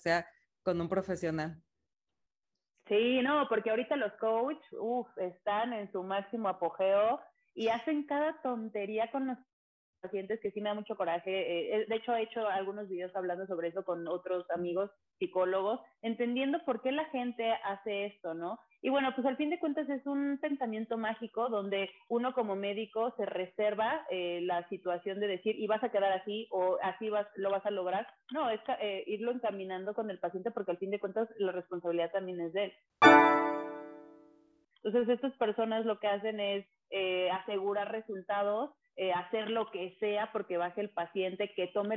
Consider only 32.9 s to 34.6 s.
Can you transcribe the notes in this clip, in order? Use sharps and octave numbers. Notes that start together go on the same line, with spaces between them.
D4 E4 A4 F#5 A5 D6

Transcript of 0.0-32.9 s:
sea con un profesional. Sí, no, porque ahorita los coaches, están en su máximo apogeo y hacen cada tontería con los pacientes que sí me da mucho coraje. Eh, eh, de hecho, he hecho algunos videos hablando sobre eso con otros amigos psicólogos, entendiendo por qué la gente hace esto, ¿no? Y bueno, pues al fin de cuentas es un pensamiento mágico donde uno como médico se reserva eh, la situación de decir, y vas a quedar así o así vas, lo vas a lograr. No, es irlo encaminando con el paciente porque al fin de cuentas la responsabilidad también es de él.